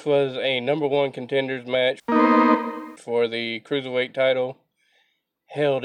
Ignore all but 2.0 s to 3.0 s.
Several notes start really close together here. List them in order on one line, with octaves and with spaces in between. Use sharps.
A#3 D#4 B3 C5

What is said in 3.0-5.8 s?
for the cruiserweight title held